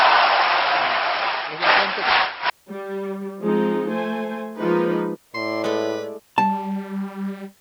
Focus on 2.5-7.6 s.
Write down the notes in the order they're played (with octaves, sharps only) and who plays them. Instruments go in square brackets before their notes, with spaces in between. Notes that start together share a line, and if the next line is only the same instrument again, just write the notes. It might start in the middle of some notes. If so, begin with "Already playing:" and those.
[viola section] G3
F3 G#3 C4 D#4
A3 C5 G#5
F3 G#3 A#3 D#4 B4
[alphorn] A2 [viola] E4 D5 [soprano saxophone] C6
[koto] G#3 A3 [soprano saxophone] B4
[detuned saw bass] G3 [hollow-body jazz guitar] A5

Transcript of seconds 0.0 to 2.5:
Es la gente,